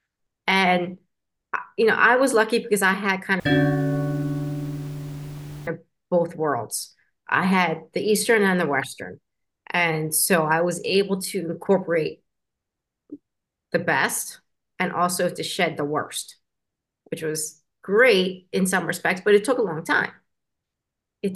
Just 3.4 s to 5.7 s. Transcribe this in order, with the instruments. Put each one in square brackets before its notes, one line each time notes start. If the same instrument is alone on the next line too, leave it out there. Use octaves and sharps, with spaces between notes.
[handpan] D3 F#4 [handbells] C#4 D5 A6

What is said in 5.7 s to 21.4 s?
of both worlds. I had the Eastern and the Western. And so I was able to incorporate the best and also to shed the worst, which was great in some respects, but it took a long time it